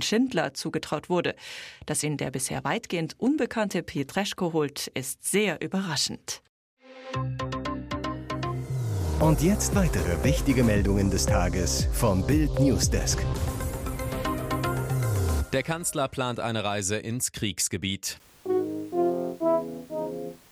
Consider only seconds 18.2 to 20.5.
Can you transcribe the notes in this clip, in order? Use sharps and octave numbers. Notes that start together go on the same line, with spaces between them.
G#2 D#3 F#4
F2 C3 F3 F4
E2 C#3 E3 E4
E2 C#3 F3 D#4